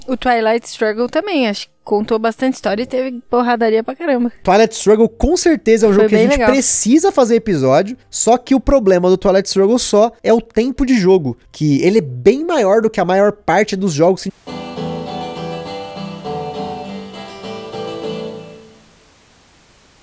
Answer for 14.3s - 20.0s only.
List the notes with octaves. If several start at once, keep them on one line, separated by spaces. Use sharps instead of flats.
E2 E3 G3 D4
E2 E3 G3 A3
E2 E3 G3 B3
D4
E2 E3 G3 G4
E4
G2 E3 G3 D4
G2 E3 G3
E2 D3 G3
E2 D3 G3 A3
G2 G3
G2 G3 E4
G4
A2 E3 G3 G4
A2 E3 G3 G4
E4
A2 E3 G3 D4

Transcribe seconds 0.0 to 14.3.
O Twilight Struggle também, acho que contou bastante história e teve porradaria pra caramba. Twilight Struggle com certeza é um Foi jogo que a gente legal. precisa fazer episódio, só que o problema do Twilight Struggle só é o tempo de jogo, que ele é bem maior do que a maior parte dos jogos que a